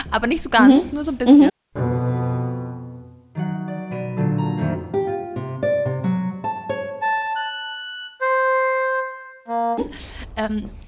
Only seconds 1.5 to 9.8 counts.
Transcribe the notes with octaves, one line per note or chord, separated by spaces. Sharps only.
F2 B2
D#3 F#3 F#5
D5
B2 B3 D#7
A#2 D3 F#3 A4
A#5
F2 D#3 A3 A#3 C4
G4
F4
C3
D5
C3
F#3
A5
C#5
A5
F#6
C5
A#3